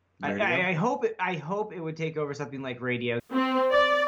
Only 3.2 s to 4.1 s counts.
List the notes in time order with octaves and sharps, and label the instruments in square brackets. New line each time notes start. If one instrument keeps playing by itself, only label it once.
[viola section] C4
D5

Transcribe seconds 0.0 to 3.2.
I, I, I hope it. I hope it would take over something like radio.